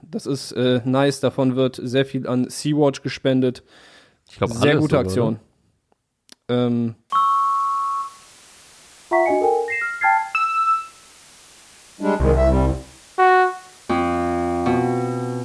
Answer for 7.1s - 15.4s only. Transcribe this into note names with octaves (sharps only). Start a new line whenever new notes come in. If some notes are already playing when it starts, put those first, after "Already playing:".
C#6 E6
F4 E5 F#5 A#5 C#6 B6
D4 F#4 D#5 G#5 C#7
A4 A#4 G5 G#5
A#6 C7 E7
F6
G5 A5 F6 G#6 A6 C7
E6
G3 G#3 D4
C2 D#3 G#3
E5
G3
F#4
F2
B2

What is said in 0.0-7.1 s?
Das ist äh, nice. Davon wird sehr viel an Sea-Watch gespendet. Ich glaube, sehr gute Aktion. Ähm,